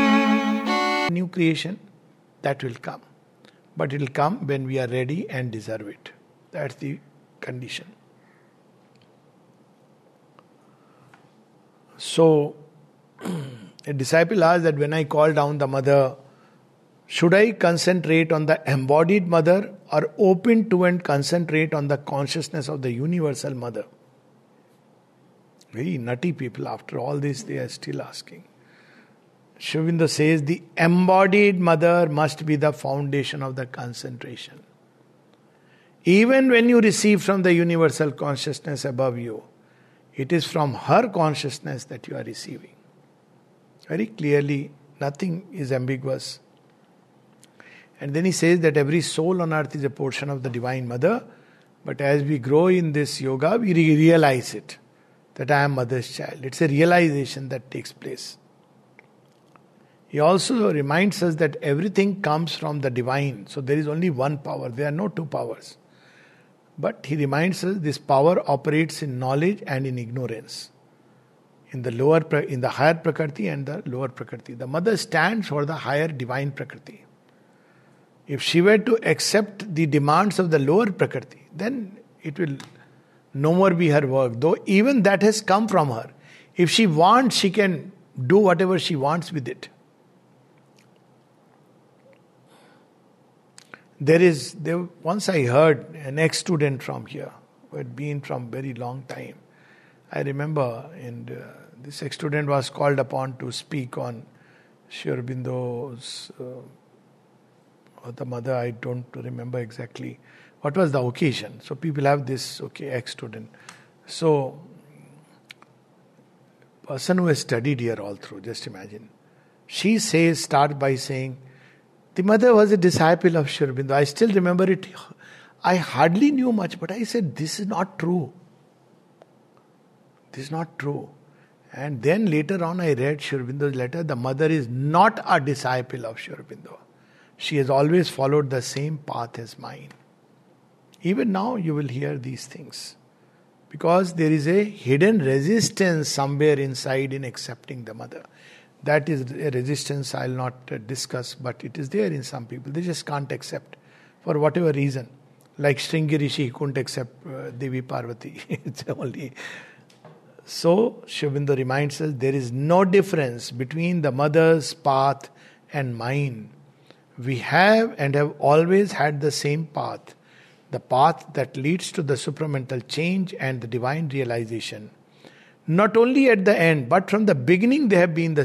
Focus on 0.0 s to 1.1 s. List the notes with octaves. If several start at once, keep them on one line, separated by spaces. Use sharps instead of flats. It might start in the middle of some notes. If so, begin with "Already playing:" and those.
Already playing: A3 C#4
D4 F#4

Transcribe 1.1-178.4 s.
new creation that will come but it will come when we are ready and deserve it that's the condition so a disciple asked that when i call down the mother should I concentrate on the embodied mother or open to and concentrate on the consciousness of the universal mother? Very nutty people, after all this, they are still asking. Aurobindo says the embodied mother must be the foundation of the concentration. Even when you receive from the universal consciousness above you, it is from her consciousness that you are receiving. Very clearly, nothing is ambiguous. And then he says that every soul on earth is a portion of the Divine Mother. But as we grow in this yoga, we realize it that I am Mother's child. It's a realization that takes place. He also reminds us that everything comes from the divine. So there is only one power, there are no two powers. But he reminds us this power operates in knowledge and in ignorance. In the lower in the higher prakriti and the lower prakriti. The mother stands for the higher divine prakriti. If she were to accept the demands of the lower Prakriti, then it will no more be her work. Though even that has come from her. If she wants, she can do whatever she wants with it. There is there once I heard an ex-student from here who had been from very long time. I remember, and uh, this ex-student was called upon to speak on Sri Aurobindo's uh, or the mother, I don't remember exactly what was the occasion. So people have this, okay, ex student. So, person who has studied here all through, just imagine. She says, start by saying, the mother was a disciple of Sri Aurobindo. I still remember it. I hardly knew much, but I said, this is not true. This is not true. And then later on, I read Sri Aurobindo's letter. The mother is not a disciple of Sri Aurobindo. She has always followed the same path as mine. Even now, you will hear these things. Because there is a hidden resistance somewhere inside in accepting the mother. That is a resistance I'll not uh, discuss, but it is there in some people. They just can't accept for whatever reason. Like Bhringi Rishi couldn't accept uh, Devi Parvati. it's only. So, Aurobindo reminds us there is no difference between the mother's path and mine. We have and have always had the same path the path that leads to the supramental change and the divine realization. Not only at the end, but from the beginning, they have been the